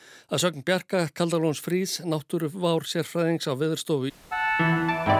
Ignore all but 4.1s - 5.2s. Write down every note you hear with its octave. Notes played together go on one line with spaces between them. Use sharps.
F#5 A5 E6
E3
E2
E3 A5 D6
D#2 G#2 C4 E4 D5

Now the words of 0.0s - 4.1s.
Að sögn Bjarka Kaldalóns Frís, náttúru vár sérfræðings á Veðurstofu